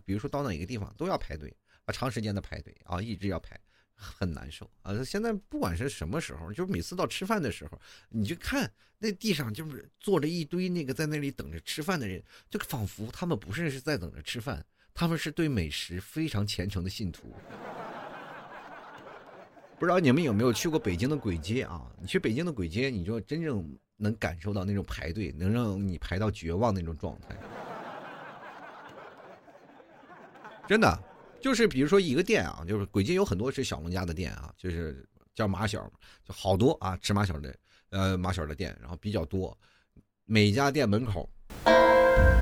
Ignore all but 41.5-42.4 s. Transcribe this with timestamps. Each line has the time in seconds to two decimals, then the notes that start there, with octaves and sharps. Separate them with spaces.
41.66 A#3 E4 C5
42.16 A#1 F2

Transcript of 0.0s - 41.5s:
比如说到哪个地方都要排队啊，长时间的排队啊，一直要排，很难受啊。现在不管是什么时候，就是每次到吃饭的时候，你就看那地上就是坐着一堆那个在那里等着吃饭的人，就仿佛他们不是是在等着吃饭，他们是对美食非常虔诚的信徒。不知道你们有没有去过北京的簋街啊？你去北京的簋街，你就真正能感受到那种排队，能让你排到绝望那种状态。真的，就是比如说一个店啊，就是簋街有很多是小龙虾的店啊，就是叫马小，就好多啊，吃马小的，呃，马小的店，然后比较多。每家店门口